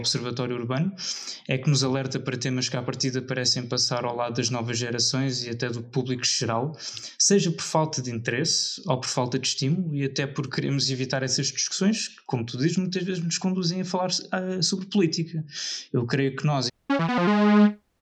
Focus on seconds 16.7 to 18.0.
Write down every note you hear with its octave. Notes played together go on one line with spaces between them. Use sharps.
C#4
E3
B3
F3
G#3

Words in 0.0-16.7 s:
Observatório Urbano é que nos alerta para temas que à partida parecem passar ao lado das novas gerações e até do público geral, seja por falta de interesse ou por falta de estímulo e até por queremos evitar essas discussões que, como tu dizes, muitas vezes nos conduzem a falar uh, sobre política. Eu creio que nós,